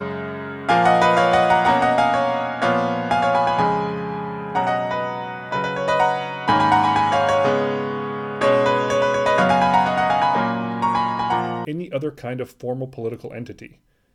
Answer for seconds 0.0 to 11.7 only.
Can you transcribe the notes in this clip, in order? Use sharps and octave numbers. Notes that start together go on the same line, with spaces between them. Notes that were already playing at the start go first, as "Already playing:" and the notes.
Already playing: F#2 C#3 G#3 C#4
A#2 F3 A#3 F5 G#5
D#5 F#5
B4 D#5
C#5 F5
D#5 F#5
F#5 A#5
B2 A#3 C#4 F#5 A#5
D#5 F#5
F5 G#5
C#5
A#2 F3 B3 C#5 F5
F5 G#5
C#5 F5
G#5 B5
G#5 B5
F2 C#3 G#3 G#5 B5
B2 F#3 C#4 F#5 A#5
D#5 F#5
B4 D#5
C#3 F#3 C#4 B4
B4
C#5
B4 D#5
F#5 A#5
G#2 D#3 A#3 C#4 G#5 B5
G#5 B5
F#5 A#5
G#5 B5
G#5 B5
C#5 F5
C#5
C#3 G#3 B3
B2 G#3 C#4 C#5
B4
C#5
B4
C#5
B4 D#5
F#2 C#3 F#3 B3 C#5 F5
F5 G#5
G#5 B5
F#5 A#5
D#5 F#5
D#5 F#5
F5 G#5
G#5 B5
A#2 F#3 A#3 C#4
A#5 C#6
G#5 B5
G#5 B5
A#2 F3 A#3 F#5 A#5